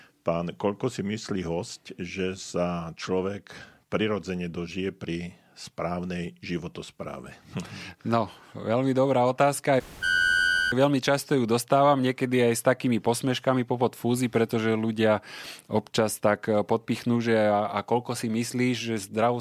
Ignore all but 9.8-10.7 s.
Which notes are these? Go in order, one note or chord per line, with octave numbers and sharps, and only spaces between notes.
F#6 G6